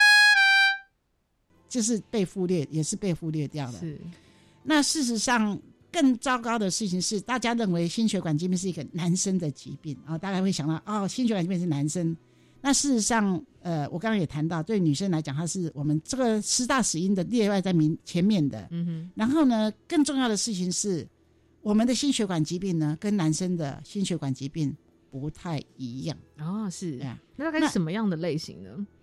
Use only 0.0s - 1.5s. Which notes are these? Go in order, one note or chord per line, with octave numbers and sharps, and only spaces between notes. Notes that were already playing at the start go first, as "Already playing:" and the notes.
Already playing: G#5
G5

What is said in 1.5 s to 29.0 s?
就是被忽略，也是被忽略掉了。是那事实上。更糟糕的事情是，大家认为心血管疾病是一个男生的疾病啊，大家会想到哦，心血管疾病是男生。那事实上，呃，我刚刚也谈到，对女生来讲，它是我们这个十大死因的列外在明前面的。嗯哼。然后呢，更重要的事情是，我们的心血管疾病呢，跟男生的心血管疾病不太一样。哦，是啊。那大概是什么样的类型呢？